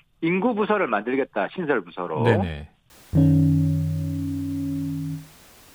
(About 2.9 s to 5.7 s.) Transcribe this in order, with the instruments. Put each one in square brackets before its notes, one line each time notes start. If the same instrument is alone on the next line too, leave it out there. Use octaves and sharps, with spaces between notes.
[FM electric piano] F#2 D#3 C#4